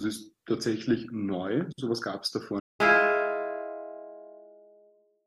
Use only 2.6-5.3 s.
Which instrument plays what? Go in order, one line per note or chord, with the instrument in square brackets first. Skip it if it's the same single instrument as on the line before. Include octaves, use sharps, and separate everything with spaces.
[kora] G#3 E4 F4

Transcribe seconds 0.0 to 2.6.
ist tatsächlich neu, sowas gab es davor